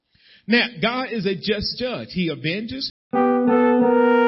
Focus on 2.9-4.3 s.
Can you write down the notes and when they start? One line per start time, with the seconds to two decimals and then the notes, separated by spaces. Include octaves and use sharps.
3.13 B3 G4
3.47 B3 A4
3.81 B3 A#4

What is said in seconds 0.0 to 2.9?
Now, God is a just judge. He avenges,